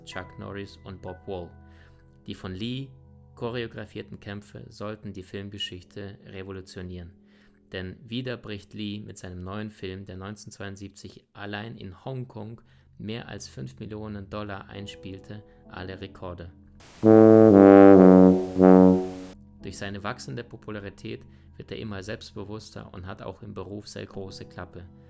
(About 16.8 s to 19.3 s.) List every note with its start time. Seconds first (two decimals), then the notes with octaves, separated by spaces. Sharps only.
17.04 A2
17.51 G2
17.97 F#2
18.58 F#2